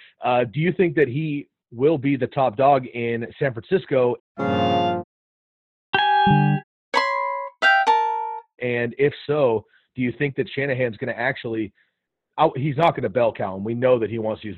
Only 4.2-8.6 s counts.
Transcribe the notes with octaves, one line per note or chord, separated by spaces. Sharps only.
G2 A#2 C#3 F3 F5
G4 G#5
D3 G3
C#5 B5 C6
E5 F5 G5
A#4 A5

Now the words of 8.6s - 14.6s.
And if so, do you think that Shanahan's going to actually? out- He's not going to bell cow and We know that he wants to use